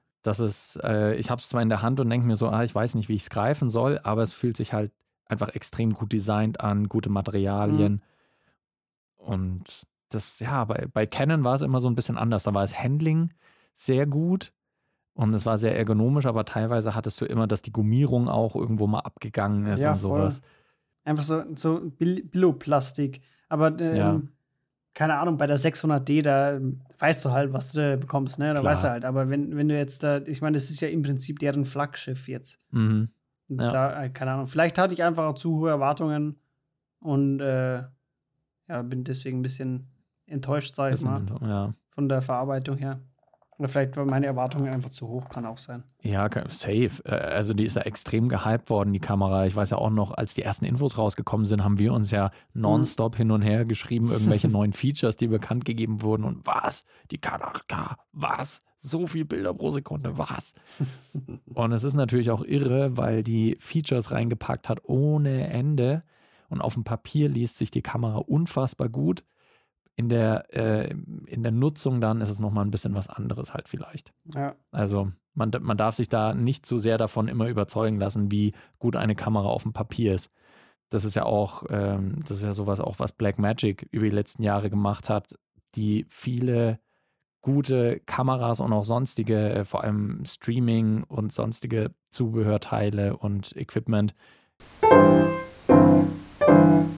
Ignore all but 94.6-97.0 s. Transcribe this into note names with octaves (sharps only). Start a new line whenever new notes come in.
A4
A1 G2 E3 G3 C5
G1 G2 E3 C4
D5
G1 G2 E3 C5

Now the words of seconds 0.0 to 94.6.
Das ist, äh, ich habe es zwar in der Hand und denke mir so, ah, ich weiß nicht, wie ich es greifen soll, aber es fühlt sich halt einfach extrem gut designt an, gute Materialien. Und das, ja, bei, bei Canon war es immer so ein bisschen anders. Da war das Handling sehr gut und es war sehr ergonomisch, aber teilweise hattest du immer, dass die Gummierung auch irgendwo mal abgegangen ist Ja, und sowas. Einfach so, so Bil- Billo-Plastik. Aber ähm, Ja. keine Ahnung, bei der 600D, da weißt du halt, was du bekommst, ne? Da Klar. weißt du halt. Aber wenn, wenn du jetzt da, ich meine, das ist ja im Prinzip deren Flaggschiff jetzt. Mhm. Ja. Da, äh, keine Ahnung. Vielleicht hatte ich einfach auch zu hohe Erwartungen und äh, ja, bin deswegen ein bisschen enttäuscht, sag ich mal, ja. von der Verarbeitung her. Oder vielleicht waren meine Erwartungen einfach zu hoch, kann auch sein. Ja, safe. Also die ist ja extrem gehypt worden, die Kamera. Ich weiß ja auch noch, als die ersten Infos rausgekommen sind, haben wir uns ja nonstop hin und her geschrieben, irgendwelche neuen Features, die bekannt gegeben wurden. Und was? Die K8K, was? So viel Bilder pro Sekunde, was? und es ist natürlich auch irre, weil die Features reingepackt hat ohne Ende. Und auf dem Papier liest sich die Kamera unfassbar gut. In der, äh, in der Nutzung dann ist es nochmal ein bisschen was anderes halt vielleicht. Ja, Also man, man darf sich da nicht zu sehr davon immer überzeugen lassen, wie gut eine Kamera auf dem Papier ist. Das ist ja auch, ähm, das ist ja sowas auch, was Blackmagic über die letzten Jahre gemacht hat, die viele gute Kameras und auch sonstige, äh, vor allem Streaming und sonstige Zubehörteile und Equipment